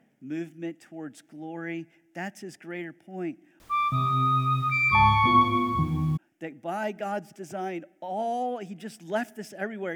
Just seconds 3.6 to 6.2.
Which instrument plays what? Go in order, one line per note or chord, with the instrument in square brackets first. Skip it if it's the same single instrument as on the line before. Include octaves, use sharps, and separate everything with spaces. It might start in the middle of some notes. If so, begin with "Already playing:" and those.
[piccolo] D6
[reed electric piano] C3 [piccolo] D#6
[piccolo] D7
[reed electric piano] C#2 G#2 A5 [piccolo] C#6
[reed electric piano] A2 B3 F4
E2 D#3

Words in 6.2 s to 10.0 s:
That by God's design, all, he just left this everywhere.